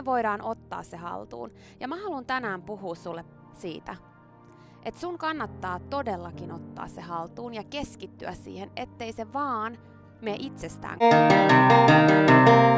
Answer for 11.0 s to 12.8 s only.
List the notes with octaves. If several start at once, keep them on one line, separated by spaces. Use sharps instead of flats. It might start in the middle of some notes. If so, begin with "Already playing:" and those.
Already playing: A#3
D#3
G3
C3
A#3
D#3
G3
C3
A#3